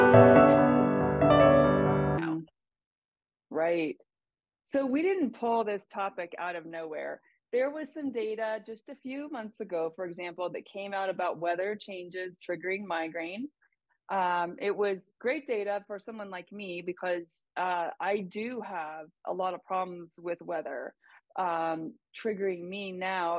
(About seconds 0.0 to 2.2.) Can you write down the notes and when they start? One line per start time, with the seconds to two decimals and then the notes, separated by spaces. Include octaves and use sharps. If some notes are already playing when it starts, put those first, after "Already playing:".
Already playing: B2 G3 B3 F#4 G4 A4 B4
0.13 B2 C#5 E5
0.35 D3 C#5 E5
0.58 B3
0.78 G3
1.00 D2
1.21 D3 E5
1.30 D5
1.40 B3 C#5 E5
1.64 G3
1.86 D2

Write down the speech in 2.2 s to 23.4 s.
Mhm. Right. So we didn't pull this topic out of nowhere. There was some data just a few months ago, for example, that came out about weather changes triggering migraine. Um, it was great data for someone like me because uh, I do have a lot of problems with weather um, triggering me now.